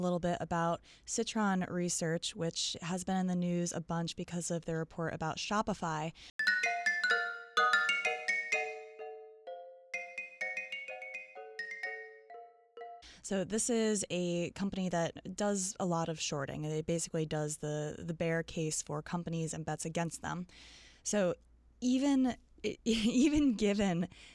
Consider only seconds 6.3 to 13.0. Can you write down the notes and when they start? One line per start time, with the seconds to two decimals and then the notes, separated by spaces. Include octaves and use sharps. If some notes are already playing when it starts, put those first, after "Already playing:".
6.39 A6
6.47 F#6 A#6
6.63 A#4 F5 C7 D#7
6.86 A6 C7
7.04 F#6
7.10 A#4 F5 F6 A6
7.57 A#4 D#5 F#5 D#6 F#6
7.73 F6 A6
7.89 C#7 F7
8.05 A#4 D#5 F#5 C7 D#7
8.28 A#6 C#7
8.52 A4 D#5 F#5 C7 D#7
8.99 A4 D#5 F#5
9.47 C5 F5
9.94 C5 F5 C7 D#7
10.18 C7 D#7
10.41 C5 D#5 F#5 A#6 C#7
10.57 C7 D#7
10.72 C#7 F7
10.88 C5 D#5 F#5 D#7
11.02 C#7
11.14 C7 D#7
11.35 A4 C#5 F#5
11.59 A#6
11.71 C7
11.83 A4 C#5 F#5 A#6 C#7
12.30 A#4 F5
12.77 A#4 F5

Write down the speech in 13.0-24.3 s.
So this is a company that does a lot of shorting. It basically does the the bear case for companies and bets against them. So even even given